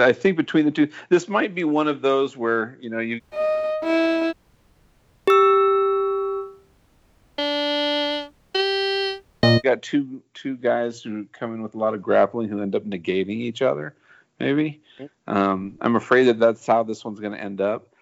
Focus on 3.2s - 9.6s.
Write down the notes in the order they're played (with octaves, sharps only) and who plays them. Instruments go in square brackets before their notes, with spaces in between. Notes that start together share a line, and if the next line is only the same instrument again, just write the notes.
[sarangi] D#5
E4
[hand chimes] G4 E6
[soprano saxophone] D4
G4
[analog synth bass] A#2 [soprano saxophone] D#5